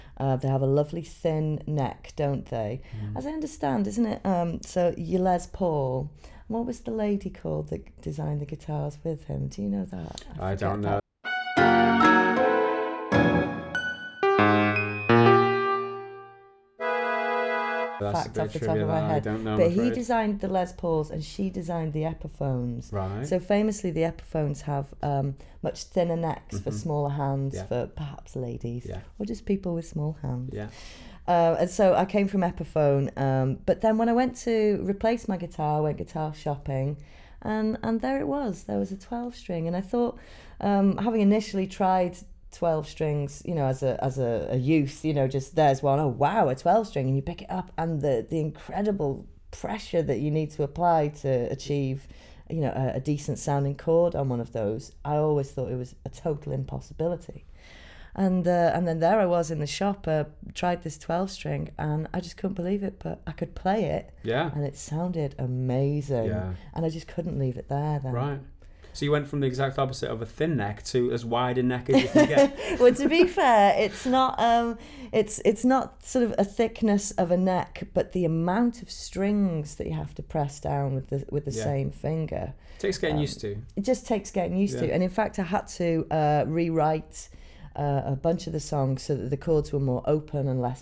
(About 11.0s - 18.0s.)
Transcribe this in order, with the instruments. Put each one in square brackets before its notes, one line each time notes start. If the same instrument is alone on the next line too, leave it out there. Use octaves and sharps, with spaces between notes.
[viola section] F#5
[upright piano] F#2 [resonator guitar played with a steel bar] C#3 F4 G4 [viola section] A#3 A#4 F#5
[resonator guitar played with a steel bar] F#3 D#4 A#5 [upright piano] E6 G#6
[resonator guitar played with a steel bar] C4 [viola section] E4 A4 B4 [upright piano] C5 F#5
[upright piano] F1 A#1 E2 [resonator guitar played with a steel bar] F#3 C#5 [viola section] G#5
[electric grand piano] F#6
G4
G#2
D#7
A#2
G4
[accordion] A#3 G#4 B4 E5